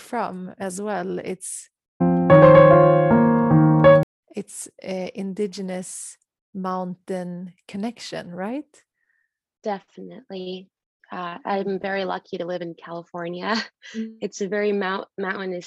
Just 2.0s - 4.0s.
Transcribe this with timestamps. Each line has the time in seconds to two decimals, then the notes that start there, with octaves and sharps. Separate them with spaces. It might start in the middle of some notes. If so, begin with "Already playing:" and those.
Already playing: F3 C4
2.30 D#3 C#5
2.42 C5
2.55 C#5
2.71 F4
3.11 A#3
3.51 D#3
3.84 C#5